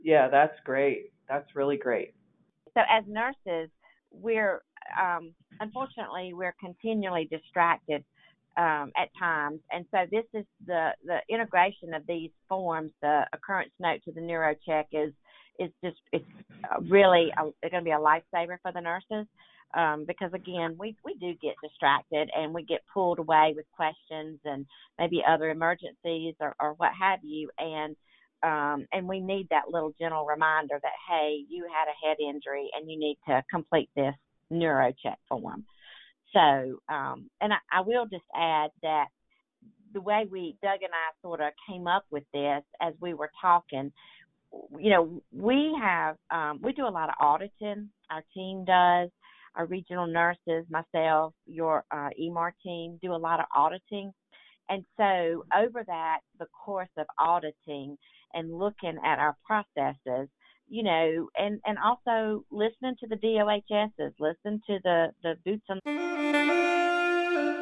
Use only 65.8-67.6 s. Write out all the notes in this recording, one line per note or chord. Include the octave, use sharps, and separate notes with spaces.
D4
F4
D4
D4
F4
D4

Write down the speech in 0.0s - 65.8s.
Yeah, that's great. That's really great. So as nurses, we're um, unfortunately we're continually distracted um, at times, and so this is the the integration of these forms. The occurrence note to the neuro check is is just it's really going to be a lifesaver for the nurses um, because again we we do get distracted and we get pulled away with questions and maybe other emergencies or, or what have you and um, and we need that little gentle reminder that hey you had a head injury and you need to complete this neuro check form so um, and I, I will just add that the way we Doug and I sort of came up with this as we were talking you know, we have um, we do a lot of auditing. Our team does. Our regional nurses, myself, your uh, EMR team do a lot of auditing. And so over that, the course of auditing and looking at our processes, you know, and, and also listening to the DOHSs, listen to the, the boots on